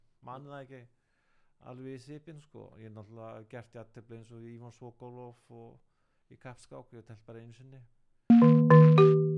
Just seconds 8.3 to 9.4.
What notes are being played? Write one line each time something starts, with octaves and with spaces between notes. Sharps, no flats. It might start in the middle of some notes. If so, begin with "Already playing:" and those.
Already playing: A#3
D#3
D#3
G4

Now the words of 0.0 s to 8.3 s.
man það ekki alveg í sipin sko. Ég er náttúrulega gert jættefli eins og Ívan Svokolov og í kapskák ég telt bara einu sinni.